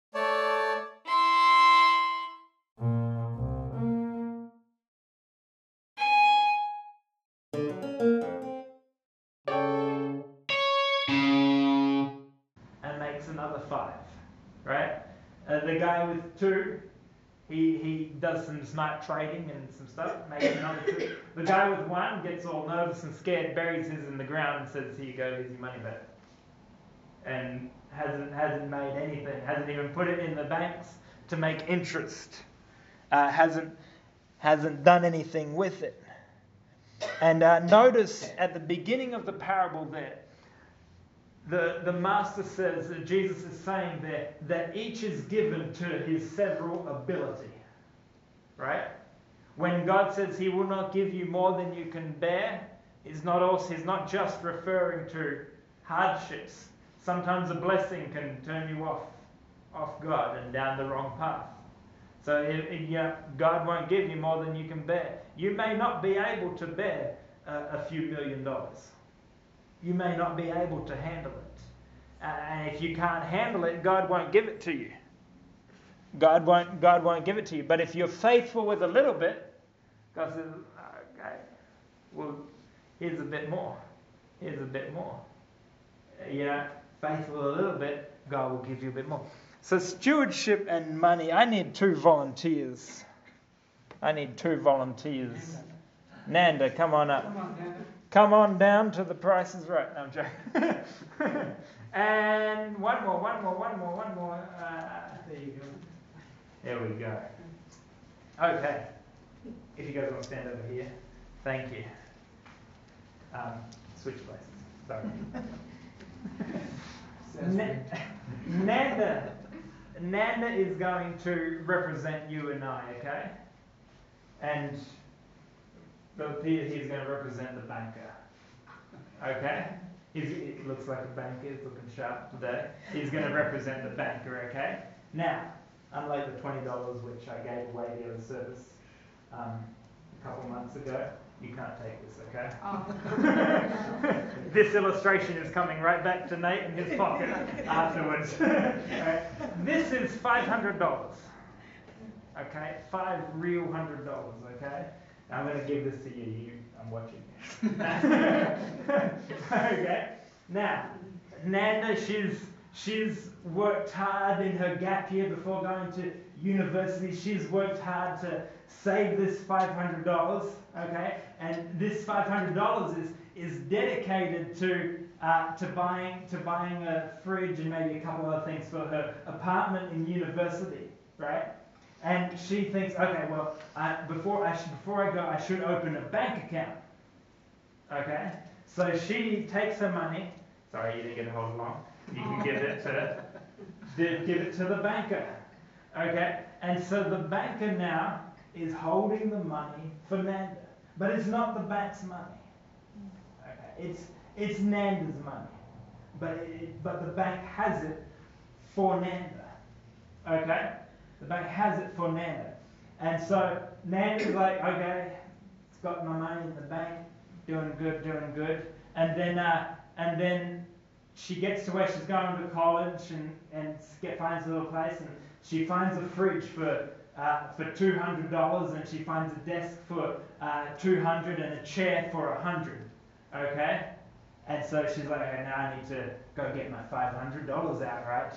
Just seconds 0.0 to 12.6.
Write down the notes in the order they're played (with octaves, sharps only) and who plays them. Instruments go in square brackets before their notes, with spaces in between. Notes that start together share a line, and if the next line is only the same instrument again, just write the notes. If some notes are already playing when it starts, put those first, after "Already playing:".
[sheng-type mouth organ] A3 C#5 D5 A5
[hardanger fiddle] E4 C6
[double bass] A#2
C2
A#3
[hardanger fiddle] G#5
[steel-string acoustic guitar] D3
F#3
C#4
A#3
F2
C4
[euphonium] C#3 [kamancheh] A4 [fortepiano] C#5 G5 [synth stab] D5
[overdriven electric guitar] C#5
C#3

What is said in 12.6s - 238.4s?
and makes another five. Right? Uh, the guy with two, he, he does some smart trading and some stuff, another. The guy with one gets all nervous and scared, buries his in the ground, and says, Here you go, here's your money back. And hasn't, hasn't made anything, hasn't even put it in the banks to make interest uh, hasn't, hasn't done anything with it. And uh, notice at the beginning of the parable there, the, the master says, that Jesus is saying there, that each is given to his several ability. Right? When God says he will not give you more than you can bear, he's not, also, he's not just referring to hardships. Sometimes a blessing can turn you off, off God and down the wrong path. So yeah, God won't give you more than you can bear. You may not be able to bear a few million dollars. You may not be able to handle it. Uh, and if you can't handle it, God won't give it to you. God won't, God won't give it to you. But if you're faithful with a little bit, God says, okay, well, here's a bit more. Here's a bit more. You know, faithful a little bit, God will give you a bit more. So, stewardship and money. I need two volunteers. I need two volunteers. Nanda, come on up. Come on, down to the prices right. No, I'm joking. and one more, one more, one more, one more. Uh, there you go. There we go. Okay. If you guys want to stand over here, thank you. Um, switch places. Sorry. Nanda Nanda is going to represent you and I, okay? And Peter, he's going to represent the banker. Okay? He's, he looks like a banker, he's looking sharp today. He's going to represent the banker, okay? Now, unlike the $20 which I gave away the other service um, a couple months ago, You can't take this, okay? Oh. this illustration is coming right back to Nate in his pocket afterwards. right. This is $500. Okay? Five real hundred dollars, okay? I'm going to give this to you. you I'm watching okay? Now, Nanda, she's, she's worked hard in her gap year before going to university. She's worked hard to save this $500, okay? And this $500 is, is dedicated to, uh, to, buying, to buying a fridge and maybe a couple other things for her apartment in university, right? And she thinks, okay, well, I, before, I should, before I go, I should open a bank account. Okay? So she takes her money. Sorry, you didn't get to hold long. You can give it to, give it to the banker. Okay? And so the banker now is holding the money for Nanda. But it's not the bank's money. Okay? It's, it's Nanda's money. But, it, but the bank has it for Nanda. Okay? The bank has it for Nanda. And so Nanda's like, okay, it's got my money in the bank, doing good, doing good. And then, uh, and then she gets to where she's going to college and, and get, finds a little place and she finds a fridge for, uh, for $200 and she finds a desk for uh, 200 and a chair for 100 okay? And so she's like, okay, now I need to go get my $500 out, right?